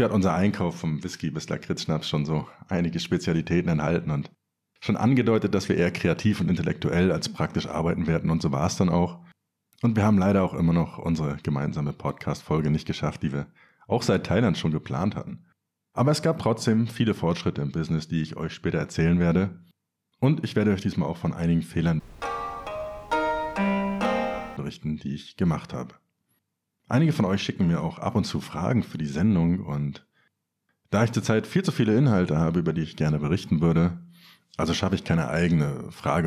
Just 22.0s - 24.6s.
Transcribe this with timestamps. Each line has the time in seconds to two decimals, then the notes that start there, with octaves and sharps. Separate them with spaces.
22.22 A#3 C#4 G4
22.67 G#3
23.11 D#4 A#4
23.56 C3 G3
24.01 F3 G#3 A#3 C4